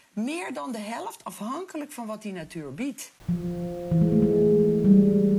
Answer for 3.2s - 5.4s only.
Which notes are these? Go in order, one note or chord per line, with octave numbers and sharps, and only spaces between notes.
F3
E3
G#3
A3
G#3
G3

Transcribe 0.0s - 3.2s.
meer dan de helft afhankelijk van wat die natuur biedt.